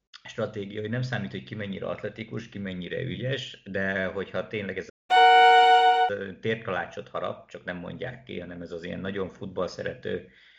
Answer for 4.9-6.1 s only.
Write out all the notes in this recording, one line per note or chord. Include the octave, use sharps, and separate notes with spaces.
A#4 F#5